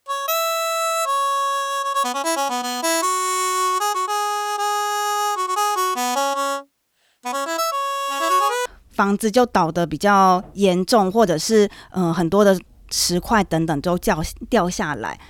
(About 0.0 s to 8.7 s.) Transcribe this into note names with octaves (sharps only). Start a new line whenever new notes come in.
C#5
E5
C#5
C#5
C#5
B3
C#4
E4
C#4
B3
B3
E4
F#4
G#4
F#4
G#4
G#4
F#4
F#4
G#4
F#4
B3
C#4
C#4
B3
C#4
E4
E5
C#5
C#4
E4
F#4
G#4
B4